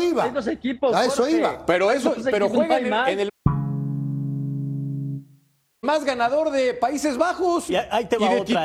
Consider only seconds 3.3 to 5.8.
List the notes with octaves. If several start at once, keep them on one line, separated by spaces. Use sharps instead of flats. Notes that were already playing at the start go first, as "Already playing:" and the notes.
C#3 E3 G#3